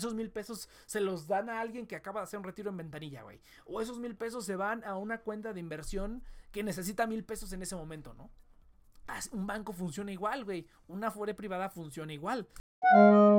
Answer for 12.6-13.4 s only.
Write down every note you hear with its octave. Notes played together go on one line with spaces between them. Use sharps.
F#5
G#3 F5
D#5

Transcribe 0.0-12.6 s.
Esos mil pesos se los dan a alguien que acaba de hacer un retiro en ventanilla, güey. O esos mil pesos se van a una cuenta de inversión que necesita mil pesos en ese momento, ¿no? Un banco funciona igual, güey. Una fore privada funciona igual.